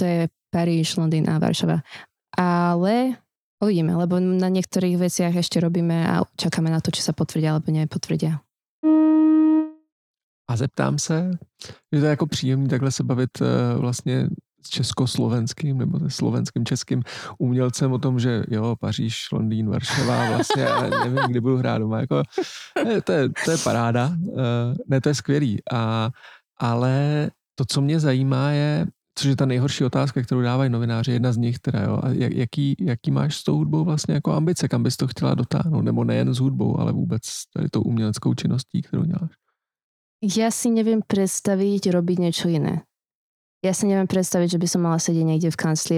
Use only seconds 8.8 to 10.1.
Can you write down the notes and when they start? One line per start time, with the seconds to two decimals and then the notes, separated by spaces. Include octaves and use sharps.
8.83 D#4